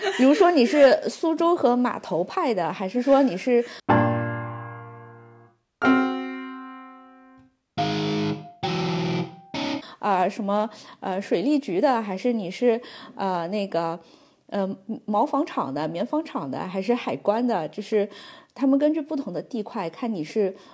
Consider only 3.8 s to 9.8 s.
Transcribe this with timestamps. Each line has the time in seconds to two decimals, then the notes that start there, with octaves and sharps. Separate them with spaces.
3.89 G2 A#2 D4 G5 A5
5.82 C4 F#4 F6
7.78 D#3 G#3 F5
8.63 E3 F#3 G5
9.54 C#4 D#4